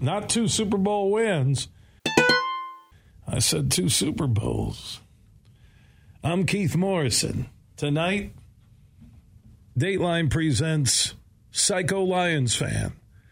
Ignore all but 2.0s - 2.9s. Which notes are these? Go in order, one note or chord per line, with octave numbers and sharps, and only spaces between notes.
A5
B4
C6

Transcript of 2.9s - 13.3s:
I said two Super Bowls. I'm Keith Morrison. Tonight, Dateline presents Psycho Lions fan.